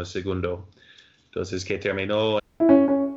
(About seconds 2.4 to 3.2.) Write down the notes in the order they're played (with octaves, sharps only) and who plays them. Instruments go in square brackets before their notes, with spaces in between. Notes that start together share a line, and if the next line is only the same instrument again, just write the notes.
[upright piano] E4
C#4
C#4